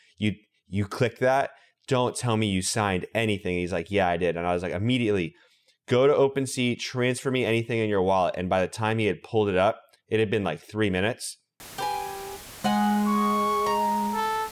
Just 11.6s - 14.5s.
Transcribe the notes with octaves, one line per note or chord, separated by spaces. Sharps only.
G4 B4 G#5
G#3 D#5 F#5 G#5
C#6
A#5
A4